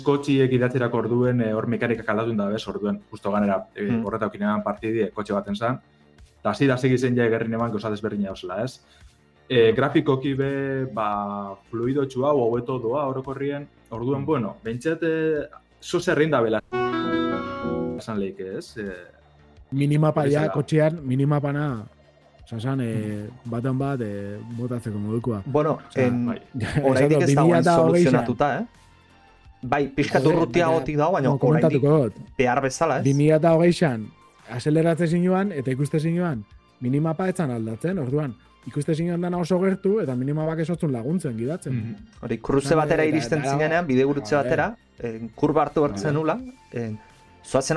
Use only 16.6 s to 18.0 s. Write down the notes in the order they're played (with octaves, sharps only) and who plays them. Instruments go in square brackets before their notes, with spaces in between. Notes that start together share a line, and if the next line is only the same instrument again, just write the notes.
[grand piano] B2 [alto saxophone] F#4
[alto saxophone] E4
[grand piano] F#3 B3 D#4
[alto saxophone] E4
[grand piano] F#2 [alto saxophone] C#4
[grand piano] E3 B3 F#4